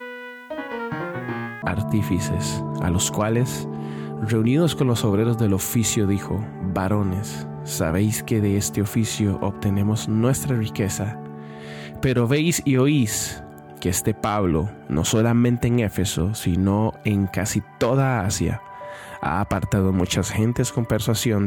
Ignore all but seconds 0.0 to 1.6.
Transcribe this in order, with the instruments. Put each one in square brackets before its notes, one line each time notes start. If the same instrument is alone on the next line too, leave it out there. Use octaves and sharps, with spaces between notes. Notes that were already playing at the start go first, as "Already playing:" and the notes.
Already playing: [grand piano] B3 [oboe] B4
[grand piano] D#4
[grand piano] C#4 [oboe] B4
[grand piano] A#3 [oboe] B4
[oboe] A#4
[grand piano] D#3 [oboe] C#4
[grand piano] F3 [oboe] F4
[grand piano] B2 [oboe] F#4
[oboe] G#4
[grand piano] A#2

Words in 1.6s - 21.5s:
artífices, a los cuales, reunidos con los obreros del oficio, dijo, varones, sabéis que de este oficio obtenemos nuestra riqueza, pero veis y oís que este Pablo, no solamente en Éfeso, sino en casi toda Asia, ha apartado muchas gentes con persuasión